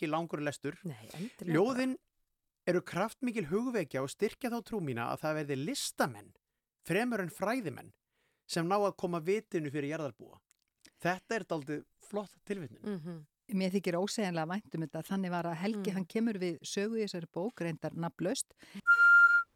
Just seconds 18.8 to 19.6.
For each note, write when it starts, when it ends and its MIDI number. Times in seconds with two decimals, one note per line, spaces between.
18.86 19.37 89